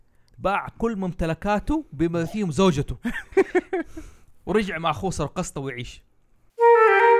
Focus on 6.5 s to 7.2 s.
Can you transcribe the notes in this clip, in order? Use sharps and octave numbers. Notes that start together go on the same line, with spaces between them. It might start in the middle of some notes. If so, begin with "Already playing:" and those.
A#4
A4
G4
A#4